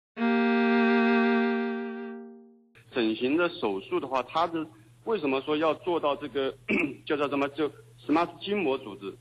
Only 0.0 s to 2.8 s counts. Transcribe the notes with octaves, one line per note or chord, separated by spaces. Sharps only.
A#3 G4